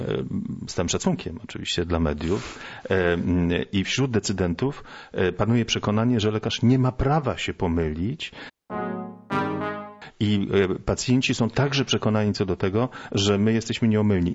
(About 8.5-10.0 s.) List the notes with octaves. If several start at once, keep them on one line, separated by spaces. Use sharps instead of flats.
A2 F#3 G#3 B3
G2 D#3 G3 G#3 C4 D#4
G#3